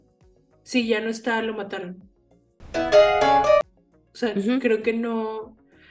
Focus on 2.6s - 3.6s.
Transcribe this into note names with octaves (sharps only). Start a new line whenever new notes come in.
B3 E4
G#4 D#5 F5 F#5
D3 C#4 F5 F#5
D5 D#5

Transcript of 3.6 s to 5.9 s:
O sea, creo que no,